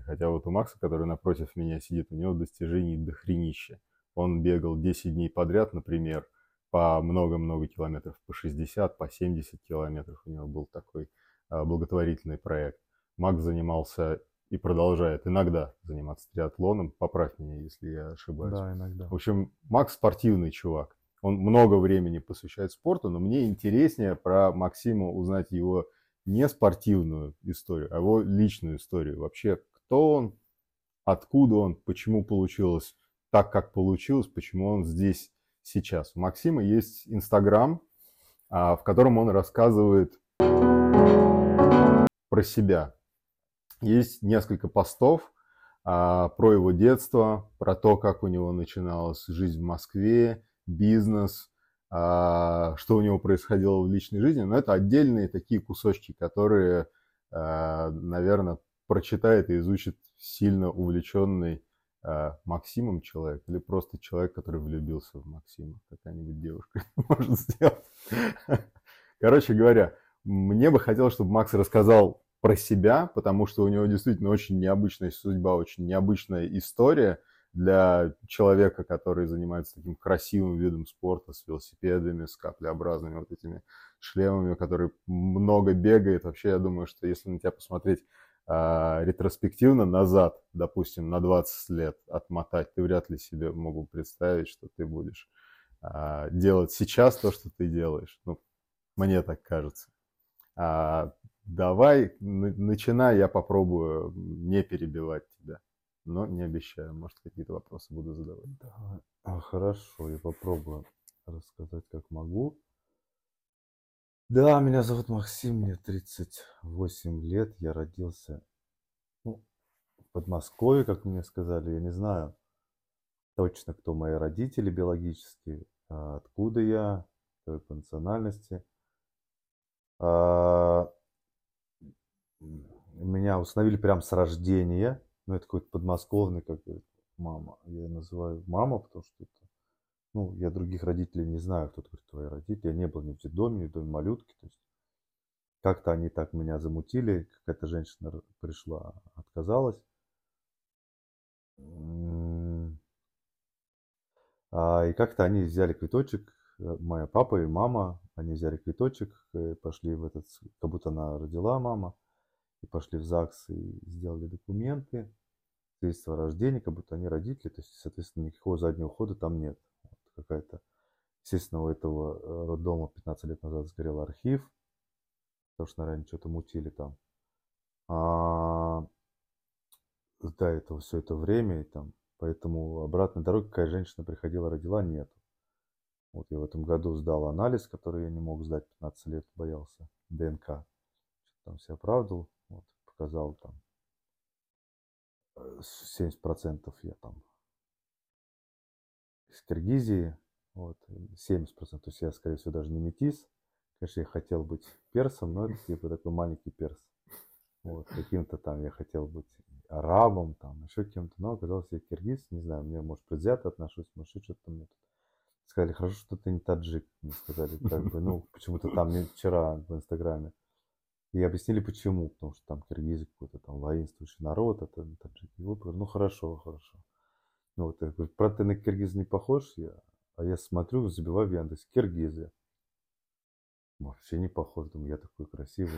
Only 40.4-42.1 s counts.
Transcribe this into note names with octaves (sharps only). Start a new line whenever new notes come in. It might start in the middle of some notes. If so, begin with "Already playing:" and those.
Already playing: E2 B2 F#3
B3
E2 C#3 F#3 G#3
F#2 D3 F#3 C#4
B3
A3